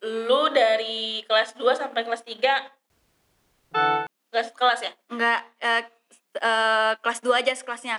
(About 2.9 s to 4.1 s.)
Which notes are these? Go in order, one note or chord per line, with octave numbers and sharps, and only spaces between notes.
D3 E3 A4 F#5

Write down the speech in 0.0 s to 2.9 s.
lu dari kelas 2 sampai kelas 3